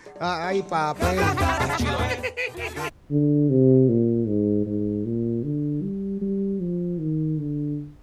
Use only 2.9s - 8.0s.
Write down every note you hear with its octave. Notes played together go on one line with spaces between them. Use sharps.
D3
C3
A#2
G#2
G#2
A#2
D3
G3
G3
F3
D#3
D3